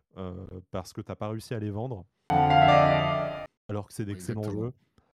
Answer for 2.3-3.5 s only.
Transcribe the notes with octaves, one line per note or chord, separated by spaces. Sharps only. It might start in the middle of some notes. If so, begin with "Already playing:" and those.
Already playing: F2 D3 F3 F5 F#5
F5
E5
D5
D#5
D5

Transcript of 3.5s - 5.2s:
alors que c'est d'excellents jeux.